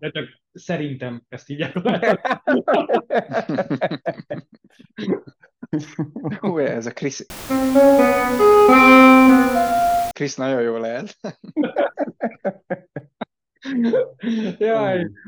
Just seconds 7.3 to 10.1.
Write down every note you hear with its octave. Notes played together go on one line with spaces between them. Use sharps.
C4
C#4
B3
G#4
C4
B3
F5